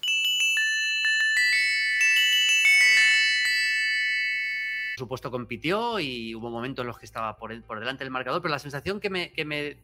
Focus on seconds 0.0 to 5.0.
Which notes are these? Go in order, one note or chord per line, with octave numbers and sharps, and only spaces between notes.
F#7
E7
F#7
E7
A6
A6
A6
B6
C#7
E7
F#7
F#7
E7
C#7
B6
A6
B6